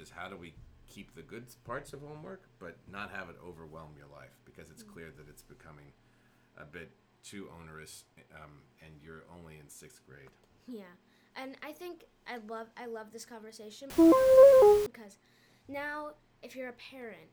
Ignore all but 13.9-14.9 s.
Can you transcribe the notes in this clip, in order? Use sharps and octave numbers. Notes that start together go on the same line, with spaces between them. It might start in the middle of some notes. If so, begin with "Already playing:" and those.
E4
C5
C5
C#5
C5
G#4